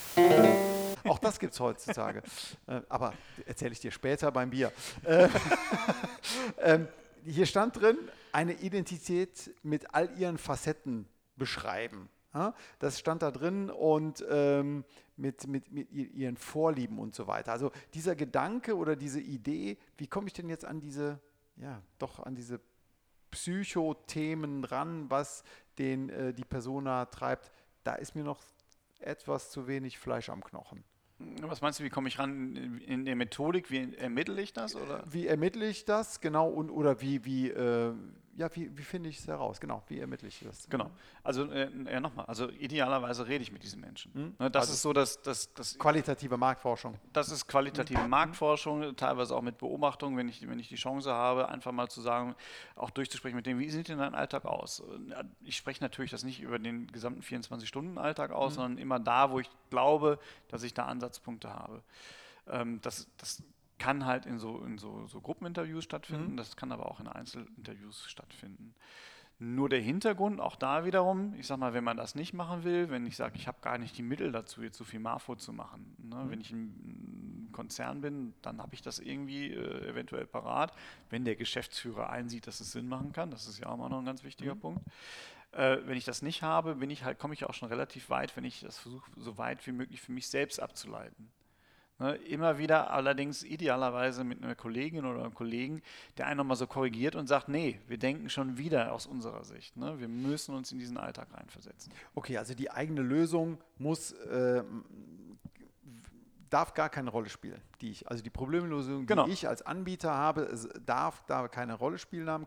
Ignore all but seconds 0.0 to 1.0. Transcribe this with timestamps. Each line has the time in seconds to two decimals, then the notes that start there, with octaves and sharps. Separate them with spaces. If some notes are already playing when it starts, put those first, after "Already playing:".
0.17 F3
0.24 F#3
0.30 D#3
0.37 A2
0.44 G3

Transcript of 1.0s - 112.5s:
Auch das gibt es heutzutage. äh, aber erzähle ich dir später beim Bier. Äh, ähm, hier stand drin, eine Identität mit all ihren Facetten beschreiben. Das stand da drin und ähm, mit, mit, mit ihren Vorlieben und so weiter. Also dieser Gedanke oder diese Idee, wie komme ich denn jetzt an diese, ja, doch an diese Psychothemen ran, was den äh, die Persona treibt, da ist mir noch etwas zu wenig Fleisch am Knochen. Was meinst du, wie komme ich ran in der Methodik? Wie ermittle ich das? Oder? Wie ermittle ich das, genau, und oder wie, wie, äh, ja, wie, wie finde ich es heraus? Genau, wie ermittle ich das? Genau. Also äh, ja, nochmal, also idealerweise rede ich mit diesen Menschen. Hm? Ne, das also ist so, dass, dass, dass qualitative Marktforschung. Das ist qualitative hm. Marktforschung, teilweise auch mit Beobachtung, wenn ich, wenn ich die Chance habe, einfach mal zu sagen, auch durchzusprechen mit dem, wie sieht denn dein Alltag aus? Ich spreche natürlich das nicht über den gesamten 24-Stunden-Alltag aus, hm. sondern immer da, wo ich glaube, dass ich da Ansatzpunkte habe. Ähm, das, das kann halt in so, in so, so Gruppeninterviews stattfinden, mhm. das kann aber auch in Einzelinterviews stattfinden. Nur der Hintergrund, auch da wiederum, ich sag mal, wenn man das nicht machen will, wenn ich sage, ich habe gar nicht die Mittel dazu, jetzt so viel Marfo zu machen. Ne? Mhm. Wenn ich ein Konzern bin, dann habe ich das irgendwie äh, eventuell parat. Wenn der Geschäftsführer einsieht, dass es Sinn machen kann, das ist ja auch immer noch ein ganz wichtiger mhm. Punkt. Äh, wenn ich das nicht habe, bin ich halt, komme ich auch schon relativ weit, wenn ich das versuche, so weit wie möglich für mich selbst abzuleiten. Ne, immer wieder allerdings idealerweise mit einer Kollegin oder einem Kollegen, der einen nochmal so korrigiert und sagt, nee, wir denken schon wieder aus unserer Sicht. Ne? Wir müssen uns in diesen Alltag reinversetzen. Okay, also die eigene Lösung muss, äh, darf gar keine Rolle spielen. Die ich, also die Problemlösung, die genau. ich als Anbieter habe, darf da keine Rolle spielen haben.